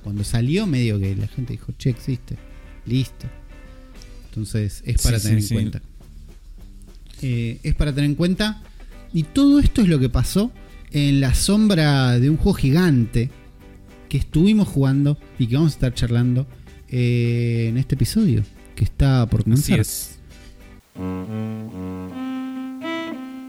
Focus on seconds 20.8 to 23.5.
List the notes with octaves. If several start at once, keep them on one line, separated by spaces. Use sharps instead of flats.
F#2
A2
F#2
C4
E4
C4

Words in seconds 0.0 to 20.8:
Cuando salió medio que la gente dijo, che, existe. Listo. Entonces es para Sí, tener sí, en sí. cuenta. Eh, es para tener en cuenta. Y todo esto es lo que pasó en la sombra de un juego gigante que estuvimos jugando y que vamos a estar charlando eh, en este episodio que está por comenzar. Así es.